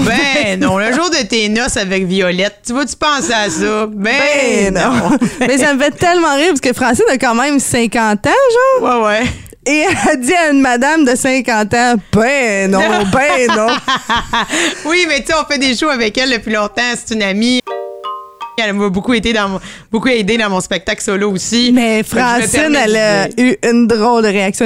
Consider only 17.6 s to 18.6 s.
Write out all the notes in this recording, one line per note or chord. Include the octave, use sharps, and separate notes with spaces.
G4 A#4 D5 F5 A#5 D6
C6 D#6
A#5 D6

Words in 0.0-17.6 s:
Ben non. Le jour de tes noces avec Violette, tu vas-tu penser à ça? Ben, Ben non. Mais ça me fait tellement rire parce que Francine a quand même 50 ans, genre. Ouais, ouais. Et elle a dit à une madame de 50 ans, ben non, ben non. oui, mais tu sais, on fait des shows avec elle depuis longtemps. C'est une amie.